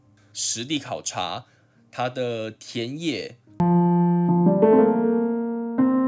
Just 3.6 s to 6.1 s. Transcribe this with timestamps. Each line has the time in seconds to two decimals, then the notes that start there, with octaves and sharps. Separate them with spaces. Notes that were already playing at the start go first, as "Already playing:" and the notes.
Already playing: F3
4.29 F3
4.46 G3
4.62 A3
4.73 C4
4.79 A#3
5.78 C4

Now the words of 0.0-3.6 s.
实地考察，他的田野